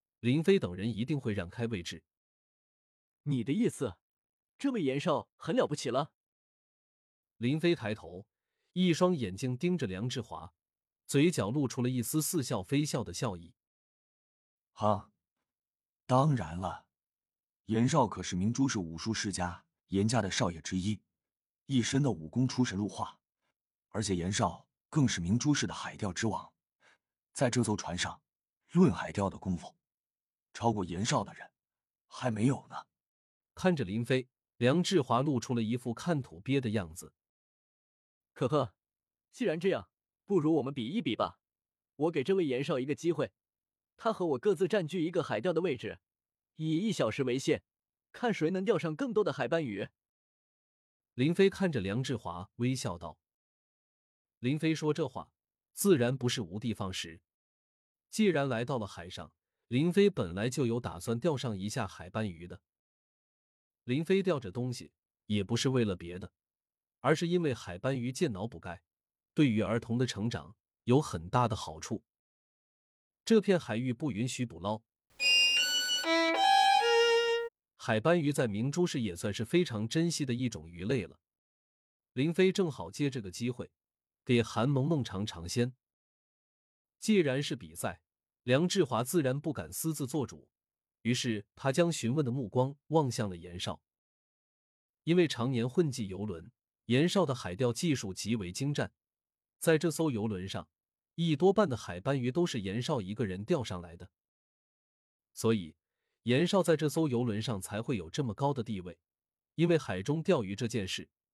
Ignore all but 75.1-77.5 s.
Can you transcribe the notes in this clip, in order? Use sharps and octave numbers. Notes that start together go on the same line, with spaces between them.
D#7 F7
F#6
E4
G5 G#5
A#4